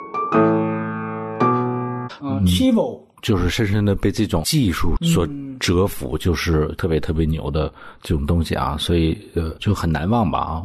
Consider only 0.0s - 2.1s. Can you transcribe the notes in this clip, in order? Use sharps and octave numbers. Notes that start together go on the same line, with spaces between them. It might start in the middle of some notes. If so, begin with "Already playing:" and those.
Already playing: C#6
D6
A2 E3 D#6
B2 D6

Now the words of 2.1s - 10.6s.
嗯 c h i v o 就是深深的被这种技术所 折服，就是特别特别牛的这种东西啊，所以呃就很难忘吧啊。